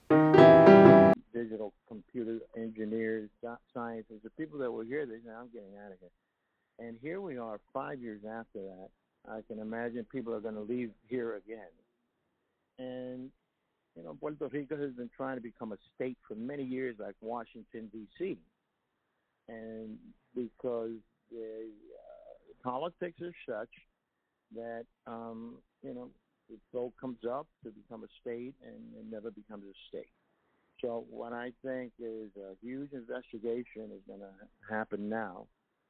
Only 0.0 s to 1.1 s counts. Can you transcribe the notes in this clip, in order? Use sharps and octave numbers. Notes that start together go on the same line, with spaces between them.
D#3 D#4
G4
E3 E4
G3 G4
E3 E4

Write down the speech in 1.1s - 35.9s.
digital computer engineers, scientists, the people that were here, they said, I'm getting out of here. And here we are five years after that. I can imagine people are going to leave here again. And, you know, Puerto Rico has been trying to become a state for many years, like Washington, D.C. And because the uh, politics are such that, um, you know, the vote comes up to become a state and it never becomes a state. So what I think is a huge investigation is going to happen now.